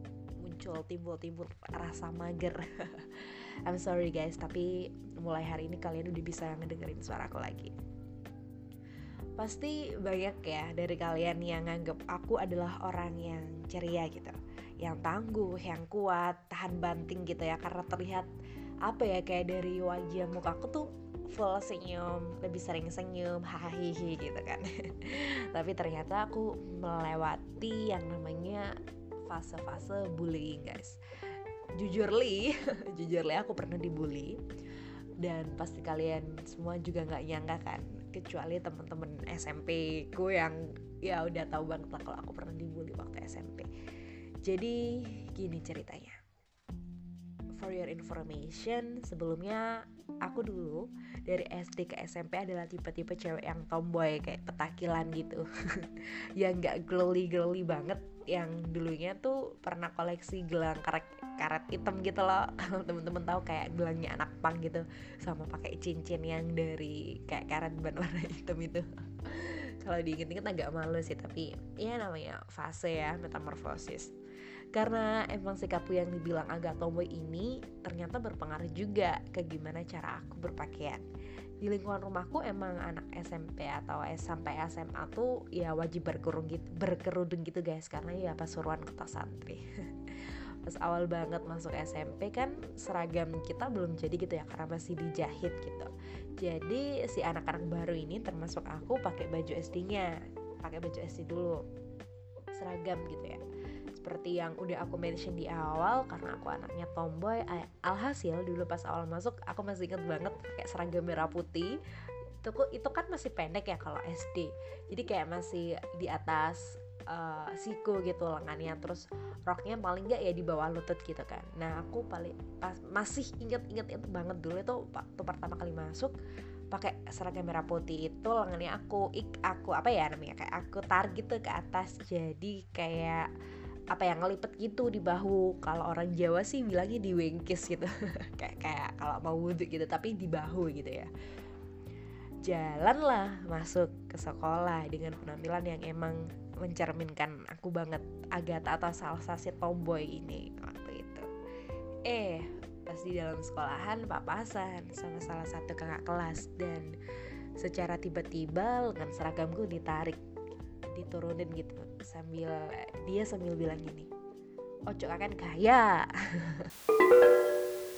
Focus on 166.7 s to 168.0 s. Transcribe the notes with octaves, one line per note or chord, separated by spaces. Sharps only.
A4
F#4
B4
D5